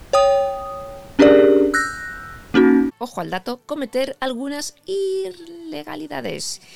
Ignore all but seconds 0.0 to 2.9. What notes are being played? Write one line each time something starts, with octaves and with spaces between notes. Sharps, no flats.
C#5 G5 D#6
C#4 D4 G4 G#4 A#4 D5
E6 F#6 G6 A#6
A#3 C#4 D#4 F#4